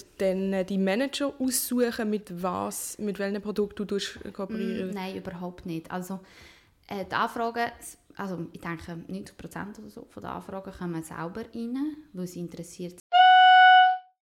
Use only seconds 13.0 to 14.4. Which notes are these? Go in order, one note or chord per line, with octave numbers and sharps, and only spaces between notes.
F#5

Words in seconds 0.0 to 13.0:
dann äh, die Manager aussuchen, mit was, mit welchem Produkt du kooperieren mm, Nein, überhaupt nicht. Also äh, die Anfragen, also ich denke 90% oder so von den Anfragen kommen selber rein, weil sie interessiert